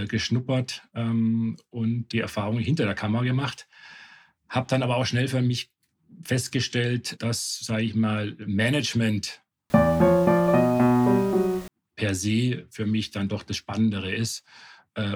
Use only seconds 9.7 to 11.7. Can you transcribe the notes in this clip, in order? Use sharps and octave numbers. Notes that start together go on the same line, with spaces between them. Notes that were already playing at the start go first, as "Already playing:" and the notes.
E2 D5
F3 C#5
F3 D5
D5
B2 D#5
B2
G3
F#3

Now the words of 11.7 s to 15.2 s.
per se für mich dann doch das Spannendere ist äh,